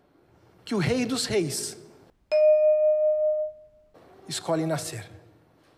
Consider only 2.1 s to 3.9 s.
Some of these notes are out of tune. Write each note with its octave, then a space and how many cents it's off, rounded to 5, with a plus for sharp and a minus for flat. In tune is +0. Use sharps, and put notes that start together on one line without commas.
D#5 -25